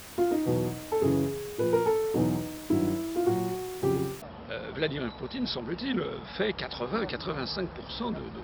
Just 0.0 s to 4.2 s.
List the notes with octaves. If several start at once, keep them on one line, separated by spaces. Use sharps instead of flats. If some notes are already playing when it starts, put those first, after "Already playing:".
F4
D#4
E2 B2 F#3
A4
F#2 C#3 E3 G#4
A#2 F3 B4
A#4
A4
E2 B2 F#3 D#4
G2 D#3 F#3 E4
F4
A#2 F#3 F#4
F2 C#3 F#3 G4
G4